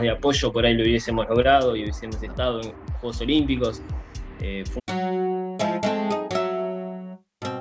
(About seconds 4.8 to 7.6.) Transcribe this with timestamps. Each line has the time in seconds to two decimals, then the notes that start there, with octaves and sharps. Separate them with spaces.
4.88 F#3 F#4
5.60 F3 G#3 E4
5.83 G#3 A3 C4
6.10 D#4 G#4
6.31 F#3 E5
7.42 B2 C4